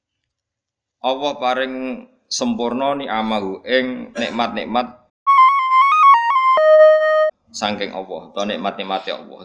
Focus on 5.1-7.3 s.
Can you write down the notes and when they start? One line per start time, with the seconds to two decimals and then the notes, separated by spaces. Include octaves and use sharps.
5.27 C#6
5.38 C6
5.49 C#6
5.59 C6
5.70 C6
5.82 C#6
5.92 D#6
6.03 C#6
6.14 A#5
6.30 C#6
6.35 C6
6.57 D#5
6.78 D#5
7.00 D#5